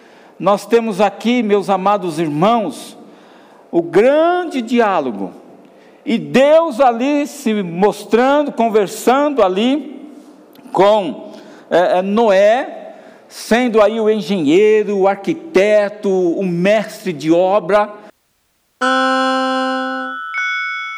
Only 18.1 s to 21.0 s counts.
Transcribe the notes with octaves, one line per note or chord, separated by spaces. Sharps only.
C4 E6 F#6
F#6 C#7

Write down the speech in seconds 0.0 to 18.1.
nós temos aqui, meus amados irmãos, o grande diálogo. E Deus ali se mostrando, conversando ali com é, é, Noé, sendo aí o engenheiro, o arquiteto, o mestre de obra.